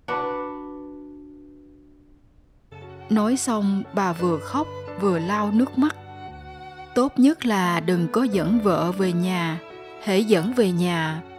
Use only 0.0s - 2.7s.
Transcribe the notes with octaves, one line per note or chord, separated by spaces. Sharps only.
D4 F#4 B4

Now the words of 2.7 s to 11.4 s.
Nói xong, bà vừa khóc, vừa lau nước mắt. Tốt nhất là đừng có dẫn vợ về nhà. Hễ dẫn về nhà,